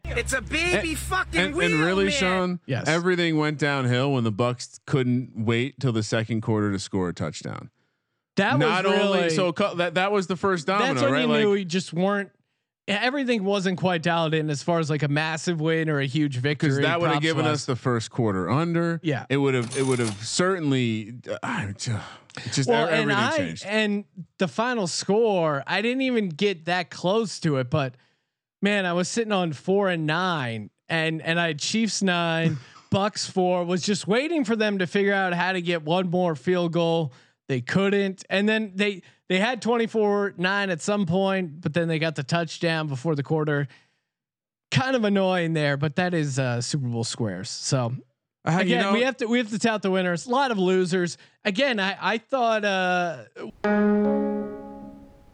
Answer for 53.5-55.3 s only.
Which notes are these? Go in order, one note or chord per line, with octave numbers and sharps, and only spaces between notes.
G#3
C#4